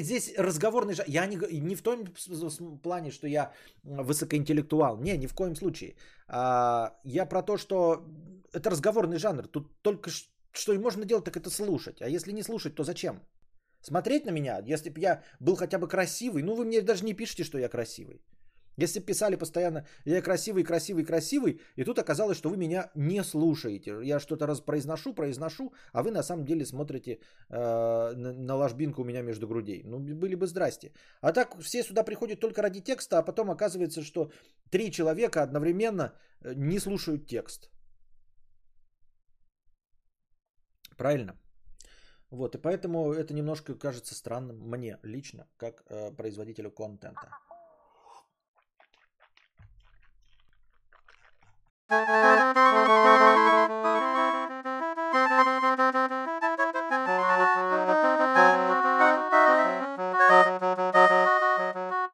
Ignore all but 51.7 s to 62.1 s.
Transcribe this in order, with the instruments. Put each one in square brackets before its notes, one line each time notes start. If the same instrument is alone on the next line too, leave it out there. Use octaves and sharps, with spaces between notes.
[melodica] A3 G#5
A5
A3 G#5
A5
C4 G#5
A5
C4 G#5
C4 C6
C#6
A3 C6
A3 C#6
C6
C4 C#6
A3 C6
C#6
E4 C6
C#6
A3
C6
A3
E4 D#6
C#6
C4 C6
E4 C#6
C4
C4
C4
E4
E4
C4 C6
C4 A5
C6
C4
C4
C4
C4
C4
E4
E4 A5
E4 C#5
E4 C5
C4 G#5
F#3 A5
F#4 C6
A5
F#4
F#3
D#4
D#4
C4
C4
F#3 G#5
C4
F#4
C4
D#4 F#5
F#4
D#4 E5
C4 D#5
E5
F#3
C#4
F#3
F#4
C#5
F#3 D#5
F#3
F#3
F#3
F#3 D#5
F#3
F#4
F#4
F#3
F#3
F#4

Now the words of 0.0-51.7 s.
здесь разговорный жанр. Я не, не в том плане, что я высокоинтеллектуал. Не, ни в коем случае. А, я про то, что это разговорный жанр. Тут только что и можно делать, так это слушать. А если не слушать, то зачем? Смотреть на меня, если бы я был хотя бы красивый, ну вы мне даже не пишете, что я красивый. Если писали постоянно, я красивый, красивый, красивый, и тут оказалось, что вы меня не слушаете. Я что-то произношу, произношу, а вы на самом деле смотрите э, на, на ложбинку у меня между грудей. Ну, были бы здрасте. А так все сюда приходят только ради текста, а потом оказывается, что три человека одновременно э, не слушают текст. Правильно? Вот, и поэтому это немножко кажется странным мне лично, как э, производителю контента.